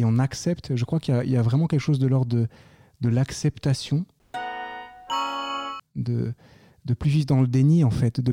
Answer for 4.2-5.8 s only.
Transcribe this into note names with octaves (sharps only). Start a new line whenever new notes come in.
A2 B3 F#5 A#5
A#2 C#4 A#5 C#6 E6 F#7